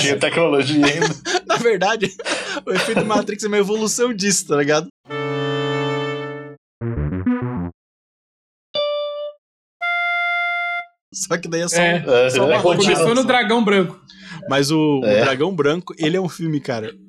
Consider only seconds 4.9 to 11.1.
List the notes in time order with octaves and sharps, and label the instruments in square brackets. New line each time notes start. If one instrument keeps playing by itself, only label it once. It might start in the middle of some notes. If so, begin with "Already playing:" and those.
[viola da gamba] C#3 [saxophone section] D4 A4
[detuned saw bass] A#2
D2
F#2
B3
B2
F2
[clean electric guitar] D5
[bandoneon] F5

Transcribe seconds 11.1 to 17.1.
Só que daí é só, É. um- só uma É contínuo. Começou no. Dragão Branco. Mas o, o É. Dragão Branco, ele é um filme, cara.